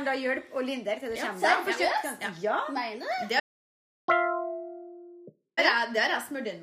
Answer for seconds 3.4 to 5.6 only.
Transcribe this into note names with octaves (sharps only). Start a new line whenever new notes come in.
F4 E5 F5